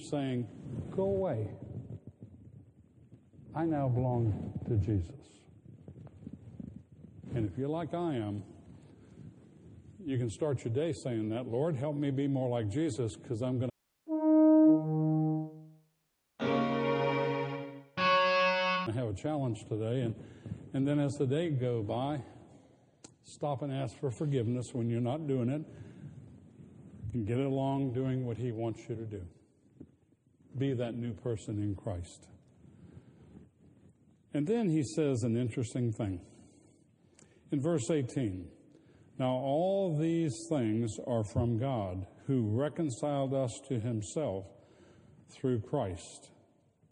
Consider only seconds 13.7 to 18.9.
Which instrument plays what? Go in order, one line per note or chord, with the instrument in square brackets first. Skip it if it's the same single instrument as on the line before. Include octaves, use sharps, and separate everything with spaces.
[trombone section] D#4
D#3
[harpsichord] D#2 A#3 [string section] C#3 A#4
[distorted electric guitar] F#3 F#4 [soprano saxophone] C#5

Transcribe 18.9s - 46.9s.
to have a challenge today. And, and then as the day go by, stop and ask for forgiveness when you're not doing it and get along doing what he wants you to do. Be that new person in Christ. And then he says an interesting thing. In verse 18, now all these things are from God, who reconciled us to himself through Christ